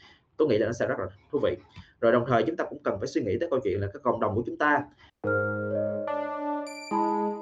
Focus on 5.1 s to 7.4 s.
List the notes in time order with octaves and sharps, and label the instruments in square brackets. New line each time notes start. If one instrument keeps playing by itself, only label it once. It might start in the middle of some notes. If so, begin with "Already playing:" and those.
[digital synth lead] G#2 [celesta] A#4 C5 F6
[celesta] C#5 D#5
[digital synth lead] D4
D7
[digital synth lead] G#3 [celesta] E4 A5 B5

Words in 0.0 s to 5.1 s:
Tôi nghĩ là nó sẽ rất là thú vị. Rồi đồng thời chúng ta cũng cần phải suy nghĩ tới câu chuyện là cái cộng đồng của chúng ta.